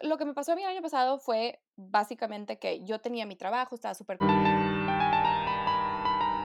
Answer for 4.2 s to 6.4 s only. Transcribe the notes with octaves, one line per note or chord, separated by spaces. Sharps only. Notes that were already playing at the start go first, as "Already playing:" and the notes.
Already playing: G2 D#3 G3 B5
A5
A5
G5
G#5
A5
A#5
B5
B5
B5
A#5